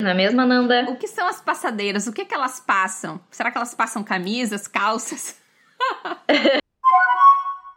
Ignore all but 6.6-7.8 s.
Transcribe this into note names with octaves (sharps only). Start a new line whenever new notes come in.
C6
F#5
F#6
B5
C#6